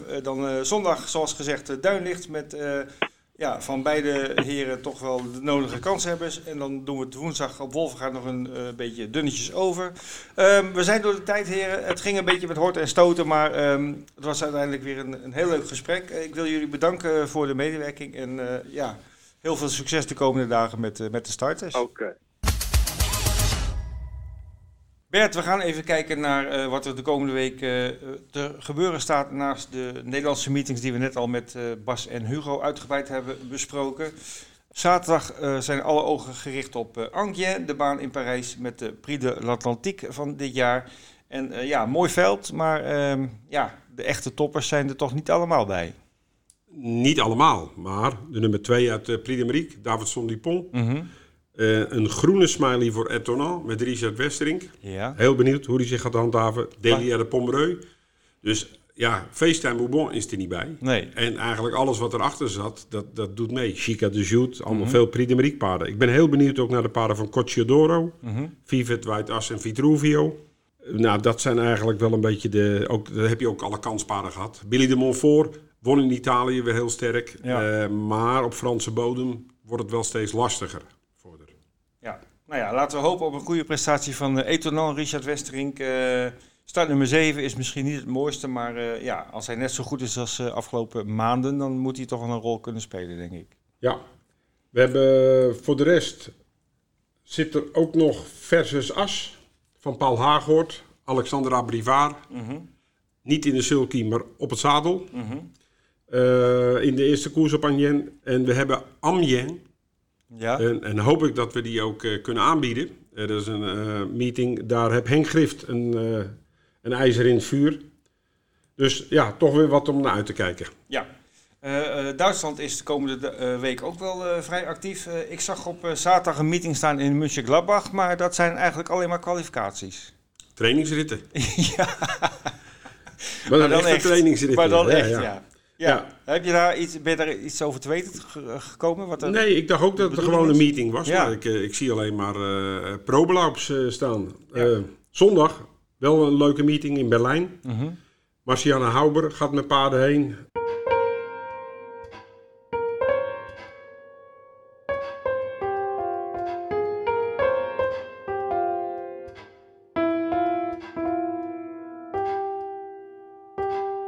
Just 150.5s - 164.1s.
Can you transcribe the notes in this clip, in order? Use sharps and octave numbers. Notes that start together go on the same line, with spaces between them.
A#4
C5
A#4
A#4
C5
C#5
C#5
C5
G4
F4
F4
G#4
A#4
C#5
C5
C5
G4
F4
E4
F4
E4
F4
G4
G4